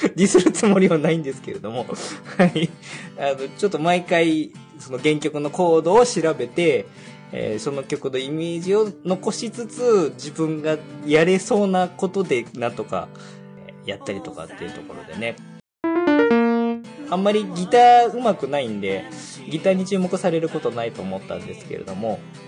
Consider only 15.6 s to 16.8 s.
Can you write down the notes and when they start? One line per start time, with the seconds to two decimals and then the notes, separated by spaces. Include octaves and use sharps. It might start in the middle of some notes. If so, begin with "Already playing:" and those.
15.84 E4
15.96 F4
16.07 D4
16.19 A#4
16.31 A#3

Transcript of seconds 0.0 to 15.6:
ディスるつもりはないんですけれどもはい。あの、ちょっと毎回、その原曲のコードを調べて、えー、その曲のイメージを残しつつ、自分がやれそうなことで、なんとか、やったりとかっていうところでね。